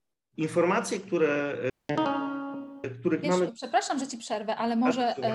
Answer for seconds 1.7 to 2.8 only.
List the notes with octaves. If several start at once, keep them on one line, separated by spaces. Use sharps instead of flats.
D3
D#4
C#4